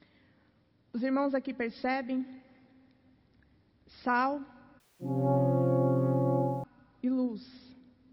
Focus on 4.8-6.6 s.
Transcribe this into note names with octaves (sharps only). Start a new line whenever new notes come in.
C3 F3 C#4